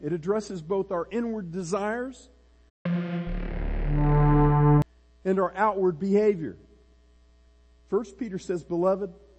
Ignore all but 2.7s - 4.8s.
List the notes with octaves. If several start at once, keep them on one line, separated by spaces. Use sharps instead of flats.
F3
D1
D3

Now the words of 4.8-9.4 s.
and our outward behavior. First Peter says, beloved,